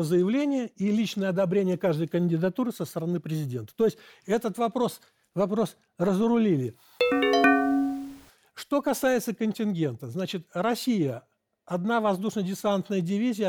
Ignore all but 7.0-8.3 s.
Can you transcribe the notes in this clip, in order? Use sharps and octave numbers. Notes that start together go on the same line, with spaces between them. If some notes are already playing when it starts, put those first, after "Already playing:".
B4
C#4
G#4
F5
C#4